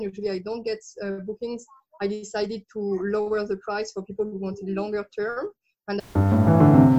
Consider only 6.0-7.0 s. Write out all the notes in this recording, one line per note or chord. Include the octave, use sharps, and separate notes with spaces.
G2
A2
E3
D3
C3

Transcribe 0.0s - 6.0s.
usually I don't get uh, bookings. I decided to lower the price for people who wanted longer term. And